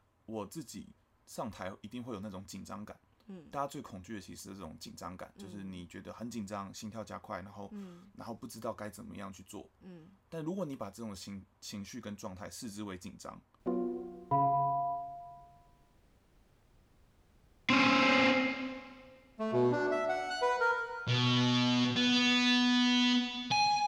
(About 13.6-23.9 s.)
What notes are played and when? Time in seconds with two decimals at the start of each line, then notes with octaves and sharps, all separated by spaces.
13.66 F#3 B3 F4
14.31 C#3 F5 B5
17.70 C4 C#4
19.39 A3
19.53 B2
19.72 D4
19.91 E5
20.09 F#5
20.30 F#6
20.42 B4
20.60 A#4
21.08 B2
21.96 B3
23.52 G#5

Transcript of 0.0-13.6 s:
我自己上台一定会有那种紧张感。嗯，大家最恐惧的其实是这种紧张感，就是你觉得很紧张，心跳加快，然后，然后不知道该怎么样去做。嗯，但如果你把这种情情绪跟状态视之为紧张，